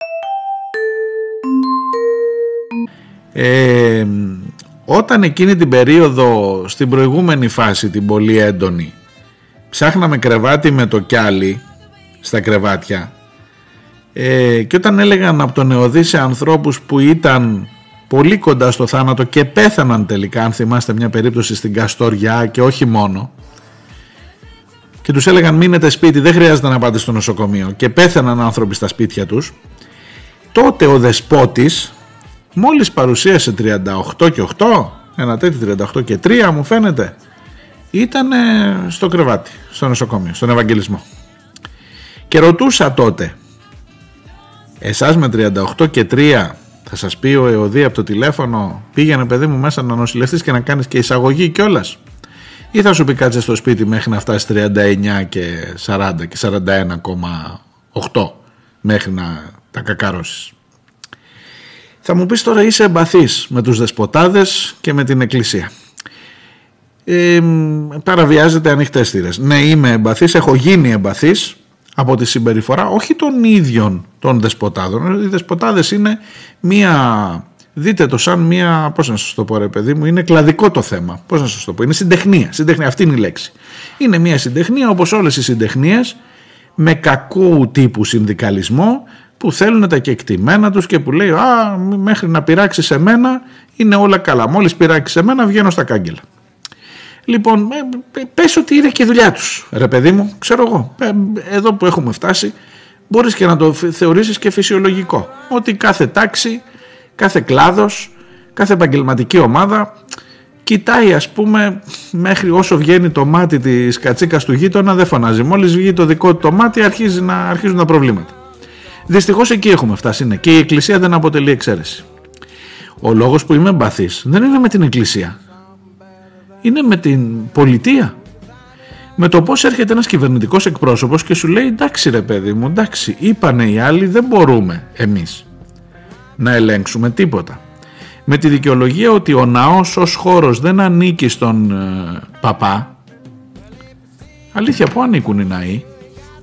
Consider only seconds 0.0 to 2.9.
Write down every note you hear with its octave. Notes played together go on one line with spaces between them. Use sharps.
E5
G5
A4
C4
C6
A#4
A#3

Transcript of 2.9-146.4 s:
ε, Όταν εκείνη την περίοδο Στην προηγούμενη φάση Την πολύ έντονη Ψάχναμε κρεβάτι με το κιάλι Στα κρεβάτια ε, και όταν έλεγαν από τον Εωδή σε ανθρώπους που ήταν πολύ κοντά στο θάνατο και πέθαναν τελικά αν θυμάστε μια περίπτωση στην Καστοριά και όχι μόνο και τους έλεγαν μείνετε σπίτι δεν χρειάζεται να πάτε στο νοσοκομείο και πέθαναν άνθρωποι στα σπίτια τους τότε ο δεσπότης μόλις παρουσίασε 38 και 8 ένα τέτοιο 38 και 3 μου φαίνεται ήταν στο κρεβάτι στο νοσοκομείο, στον Ευαγγελισμό. Και ρωτούσα τότε Εσάς με 38 και 3 θα σας πει ο ΕΟΔΗ από το τηλέφωνο πήγαινε παιδί μου μέσα να νοσηλευτείς και να κάνεις και εισαγωγή κιόλας. ή θα σου πει κάτσε στο σπίτι μέχρι να φτάσεις 39 και 40 και 41,8 μέχρι να τα κακαρώσεις. Θα μου πεις τώρα είσαι εμπαθής με τους δεσποτάδες και με την εκκλησία. Ε, παραβιάζεται ανοιχτές θύρες. Ναι είμαι εμπαθής, έχω γίνει εμπαθής από τη συμπεριφορά όχι των ίδιων των δεσποτάδων. Οι δεσποτάδες είναι μία, δείτε το σαν μία, πώς να σας το πω ρε παιδί μου, είναι κλαδικό το θέμα. Πώς να σας το πω, είναι συντεχνία, συντεχνία αυτή είναι η λέξη. Είναι μία συντεχνία όπως όλες οι συντεχνίες με κακού τύπου συνδικαλισμό που θέλουν τα κεκτημένα τους και που λέει «Α, μέχρι να πειράξεις σε μένα είναι όλα καλά, μόλις πειράξεις σε μένα βγαίνω στα κάγκελα». Λοιπόν, ε, ε, πες ότι είναι και η δουλειά τους, ρε παιδί μου, ξέρω εγώ. Ε, εδώ που έχουμε φτάσει, μπορείς και να το θεωρήσεις και φυσιολογικό. Ότι κάθε τάξη, κάθε κλάδος, κάθε επαγγελματική ομάδα κοιτάει ας πούμε μέχρι όσο βγαίνει το μάτι της κατσίκας του γείτονα δεν φωνάζει. Μόλις βγει το δικό του το μάτι αρχίζει να, αρχίζουν τα προβλήματα. Δυστυχώς εκεί έχουμε φτάσει ναι. και η Εκκλησία δεν αποτελεί εξαίρεση. Ο λόγος που είμαι εμπαθής δεν είναι με την εκκλησία. Είναι με την πολιτεία. Με το πώς έρχεται ένας κυβερνητικός εκπρόσωπος και σου λέει εντάξει ρε παιδί μου, εντάξει είπανε οι άλλοι δεν μπορούμε εμείς να ελέγξουμε τίποτα. Με τη δικαιολογία ότι ο ναός ως χώρος δεν ανήκει στον ε, παπά. Αλήθεια, πού ανήκουν οι ναοί;